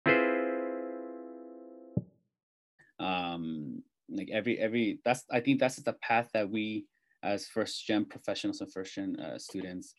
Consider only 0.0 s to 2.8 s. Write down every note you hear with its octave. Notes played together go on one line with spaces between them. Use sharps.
C4 E4 F4 G#4 B4 C5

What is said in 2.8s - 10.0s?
Um, like every, every, that's, I think that's the path that we as first gen professionals and first gen uh, students,